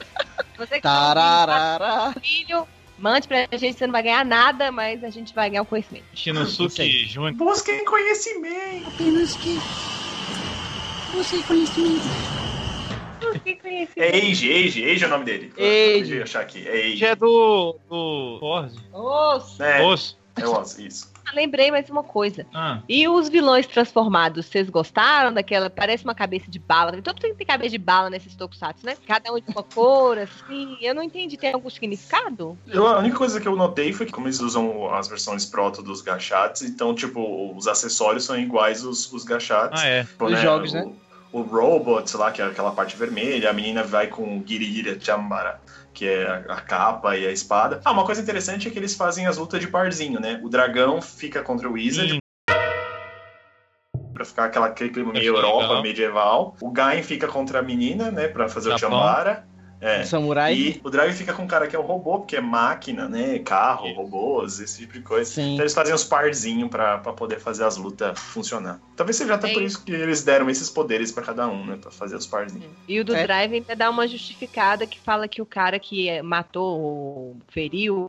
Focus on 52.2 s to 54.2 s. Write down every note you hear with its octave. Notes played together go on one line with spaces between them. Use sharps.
A#4 B4 D#5 E5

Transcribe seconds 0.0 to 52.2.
Você que tá Tararara. ouvindo, filho, mande pra gente, você não vai ganhar nada, mas a gente vai ganhar o conhecimento. Shinosuke Júnior. Busquem conhecimento. Apenas que você conhecimento. É Age, Age, Age é o nome dele. Age. Achar aqui. É Age. Que é do. do. Forze. Nossa, É, Osso. é o Oz, isso. Lembrei mais uma coisa. Ah. E os vilões transformados, vocês gostaram daquela? Parece uma cabeça de bala. Todo mundo tem cabeça de bala nesses tokusatsu, né? Cada um de uma cor, assim. Eu não entendi. Tem algum significado? Eu- a única coisa que eu notei foi que como eles usam as versões proto dos gachats, então, tipo, os acessórios são iguais os, os gachats. Ah, é. Tipo, Os jogos, o, né? O robot, sei lá, que é aquela parte vermelha, a menina vai com Girira Chambara, que é a, capa e a espada. Ah, uma coisa interessante é que eles fazem as lutas de parzinho, né? O dragão fica contra o Wizard, Sim.